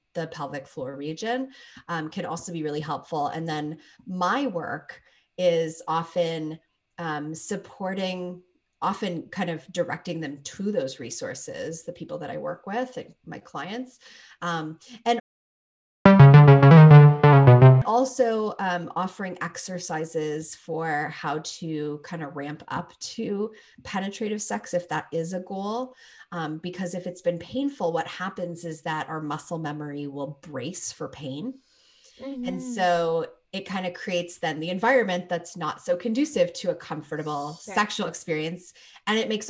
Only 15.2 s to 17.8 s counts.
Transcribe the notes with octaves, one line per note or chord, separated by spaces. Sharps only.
G3
C#3
D3
C#3
C#3
E3
D#3
D3
D3
C#3
B2
C3